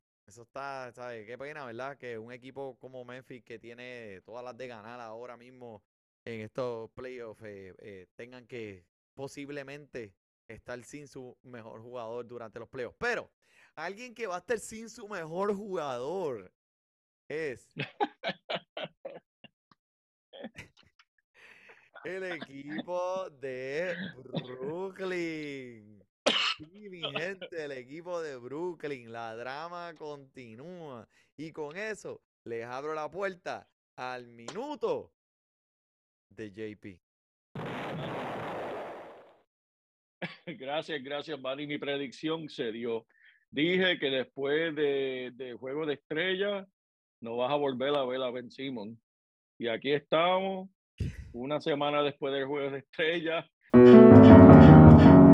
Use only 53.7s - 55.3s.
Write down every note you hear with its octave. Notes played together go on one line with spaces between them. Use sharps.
B2
A3
G#1
F#2
D#2
D#3
F#1
F#2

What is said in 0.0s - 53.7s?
eso está, ¿sabes? Qué pena, ¿verdad? Que un equipo como Memphis que tiene todas las de ganar ahora mismo en estos playoffs eh, eh, tengan que posiblemente estar sin su mejor jugador durante los playoffs. Pero alguien que va a estar sin su mejor jugador es el equipo de Brooklyn. Sí, mi gente, el equipo de Brooklyn. La drama continúa. Y con eso les abro la puerta al minuto de JP. Gracias, gracias, Manny. Mi predicción se dio. Dije que después de, Juego de Estrella no vas a volver a ver a Ben Simon. Y aquí estamos, una semana después del Juego de Estrella,